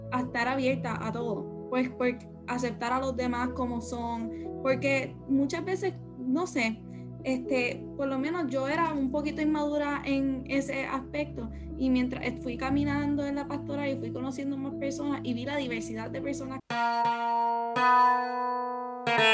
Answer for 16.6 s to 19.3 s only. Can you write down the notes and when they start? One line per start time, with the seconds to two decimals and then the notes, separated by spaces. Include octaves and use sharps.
16.70 A#3
17.05 A#3
17.76 B3
19.07 A#3
19.18 A3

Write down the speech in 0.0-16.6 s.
estar abierta a todo. Pues porque aceptar a los demás como son, porque muchas veces, no sé, este, por lo menos yo era un poquito inmadura en ese aspecto y mientras fui caminando en la pastora y fui conociendo más personas y vi la diversidad de personas